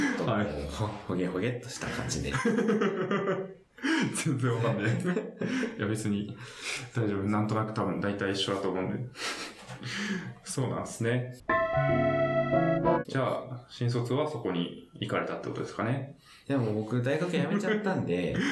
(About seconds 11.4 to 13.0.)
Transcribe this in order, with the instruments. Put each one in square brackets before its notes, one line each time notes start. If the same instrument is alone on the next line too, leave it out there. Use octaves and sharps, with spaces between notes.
[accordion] E5 [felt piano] C6 A6 B6
[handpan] C#3 F#5
[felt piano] G1 [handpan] F4
[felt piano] E3 F5 [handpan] C#5
[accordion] F3 E4 [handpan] A#3 B4 C#5